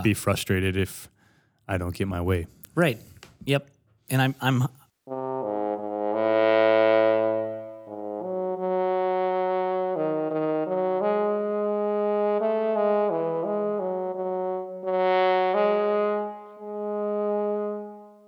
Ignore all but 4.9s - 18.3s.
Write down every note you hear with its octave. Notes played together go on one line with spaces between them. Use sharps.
C3
G#2
G#2
A2
G#2
F#3
F#3
D#3
D#3
F#3
G#3
A3
G#3
E3
G#3
F#3
F#3
F#3
G#3
G#3